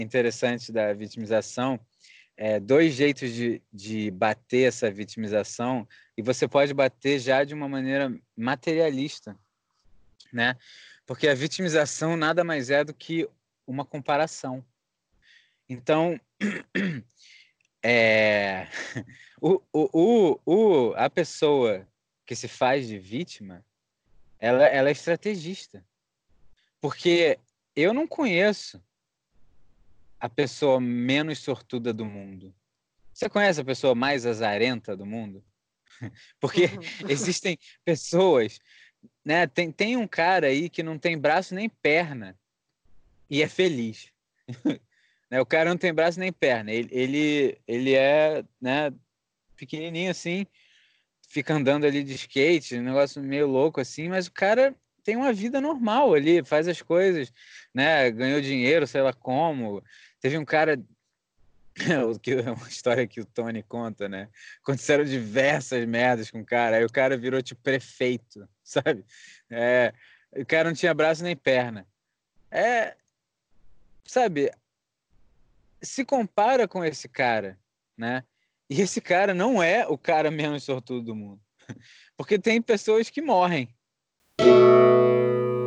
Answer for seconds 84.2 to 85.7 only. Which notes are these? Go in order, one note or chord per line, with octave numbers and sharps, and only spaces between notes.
B2 A3 E5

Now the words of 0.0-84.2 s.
interessantes da vitimização. É, dois jeitos de, de bater essa vitimização, e você pode bater já de uma maneira materialista, né? Porque a vitimização nada mais é do que uma comparação. Então, é, o, o, o, a pessoa que se faz de vítima, ela, ela é estrategista. Porque eu não conheço a pessoa menos sortuda do mundo. Você conhece a pessoa mais azarenta do mundo? Porque uhum. existem pessoas né, tem, tem um cara aí que não tem braço nem perna e é feliz. né, o cara não tem braço nem perna. Ele, ele, ele é né, pequenininho assim, fica andando ali de skate, um negócio meio louco assim, mas o cara tem uma vida normal ali, faz as coisas, né? Ganhou dinheiro, sei lá como. Teve um cara que é uma história que o Tony conta, né? Aconteceram diversas merdas com o cara, aí o cara virou tipo prefeito, sabe? É, o cara não tinha braço nem perna. É, sabe? Se compara com esse cara, né? E esse cara não é o cara menos sortudo do mundo. Porque tem pessoas que morrem